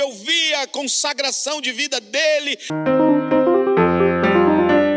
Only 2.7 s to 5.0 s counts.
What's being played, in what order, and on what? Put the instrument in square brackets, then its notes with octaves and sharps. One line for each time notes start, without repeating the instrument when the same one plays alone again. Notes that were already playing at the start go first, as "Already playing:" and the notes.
Already playing: [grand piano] D#3
C4
[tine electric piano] D#4
D4
[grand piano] C4 [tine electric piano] D#4
[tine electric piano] F4
G4
G4
[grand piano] F2 [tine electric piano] A4
[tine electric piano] G4
[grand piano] G3 [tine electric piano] G4
[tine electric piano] F4
D#4
F4
[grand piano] D4